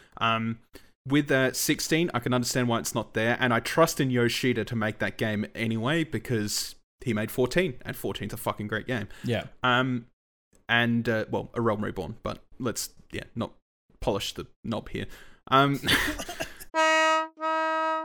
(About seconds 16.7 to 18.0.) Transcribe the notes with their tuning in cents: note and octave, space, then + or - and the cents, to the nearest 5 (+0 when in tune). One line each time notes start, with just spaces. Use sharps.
D#4 +35
D#4 +40